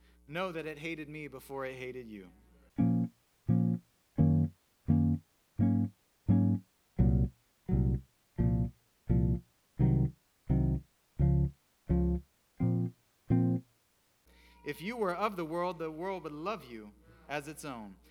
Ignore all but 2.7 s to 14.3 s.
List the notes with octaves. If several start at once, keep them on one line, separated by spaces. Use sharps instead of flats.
A#2 F3 A#3 C#4
A#2 F3 A#3 C#4
F#2 D#3 A#3 C#4
F#2 D#3 A#3 C#4
G#2 F#3 A#3 C#4
G#2 F#3 A#3 C#4
C2 A#2 F#3
C2 A#2 F#3
C2 A#2 F3
C2 A#2 F3
C2 C3 D#3 F#3
C2 C3 D#3 F#3
C#2 C#3 F3
C#2 C#3 F3
A#2 F3 C4
A#2 F3 C4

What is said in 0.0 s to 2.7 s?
know that it hated me before it hated you.